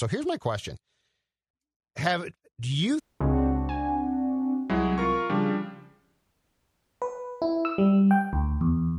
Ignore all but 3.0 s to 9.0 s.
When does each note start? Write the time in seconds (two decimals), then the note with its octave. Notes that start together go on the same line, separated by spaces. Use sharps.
3.20 C#2 C#3 G#3 C4 D4 F#4
3.69 G#5
4.69 C2 F#3 G#3 E4
4.98 F4 A#4 C#6
5.30 C#3 F3 G3 D4
7.02 B4
7.42 E4
7.65 E6
7.78 G3
8.11 G5
8.33 D2
8.61 E2